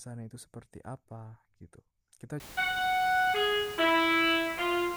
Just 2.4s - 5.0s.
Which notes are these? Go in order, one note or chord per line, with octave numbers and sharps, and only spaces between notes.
F#5
G#4
E4
F4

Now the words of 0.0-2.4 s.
sana itu seperti apa gitu. Kita